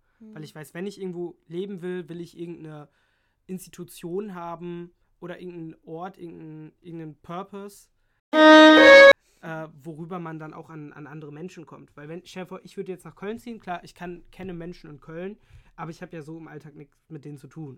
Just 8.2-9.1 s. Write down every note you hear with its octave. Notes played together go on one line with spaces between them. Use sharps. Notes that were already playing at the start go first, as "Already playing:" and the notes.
D#4
C#5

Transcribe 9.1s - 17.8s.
äh, worüber man dann auch an, an andere Menschen kommt. Weil wenn, stell dir vor, ich würde jetzt nach Köln ziehen, klar, ich kann, kenne Menschen in Köln, aber ich habe ja so im Alltag nichts mit denen zu tun.